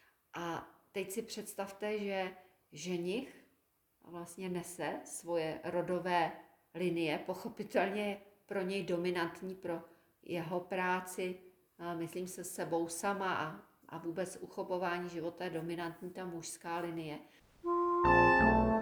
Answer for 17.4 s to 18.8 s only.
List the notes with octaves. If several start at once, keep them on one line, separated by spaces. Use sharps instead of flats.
F4
A#1 C4 G#4 A5
B1 A3